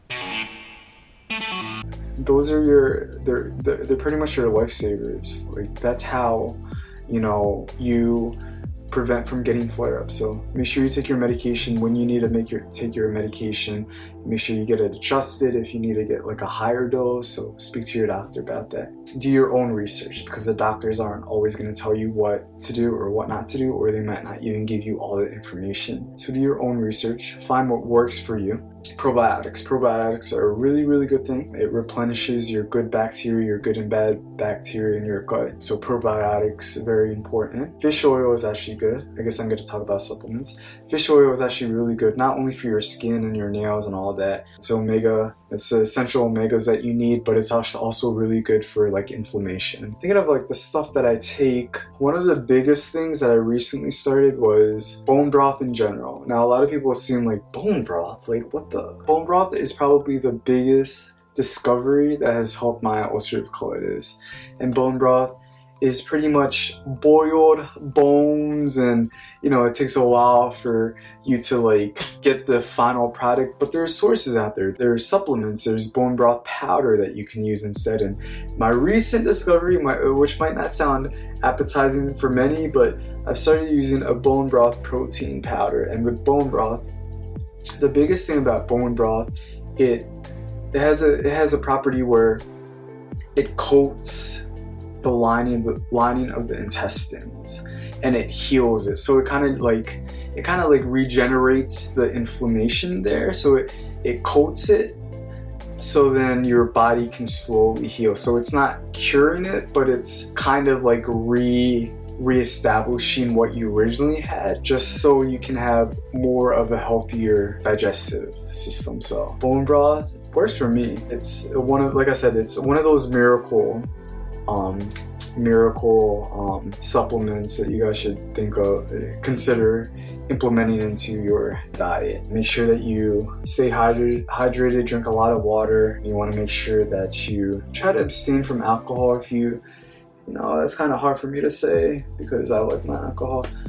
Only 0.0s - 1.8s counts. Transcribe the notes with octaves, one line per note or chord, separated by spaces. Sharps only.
B2
F#2
A2
A3
A3
F#3
A2